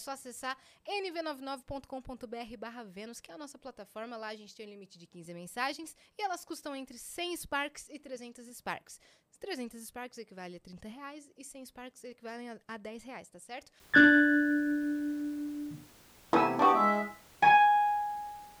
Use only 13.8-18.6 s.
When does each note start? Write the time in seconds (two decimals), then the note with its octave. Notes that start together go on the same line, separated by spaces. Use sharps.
13.94 D4 F#6 G#6 A6
16.33 C3 A3 B3 E4 G#5 E6
16.59 B3 D4 F#4 G4 D6
16.74 G#3 E5
17.42 G#5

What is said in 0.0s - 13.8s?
só acessar nv99.com.br barra Vênus, que é a nossa plataforma. Lá a gente tem um limite de 15 mensagens e elas custam entre 100 Sparks e 300 Sparks. 300 Sparks equivale a 30 reais e 100 Sparks equivalem a, a 10 reais, tá certo?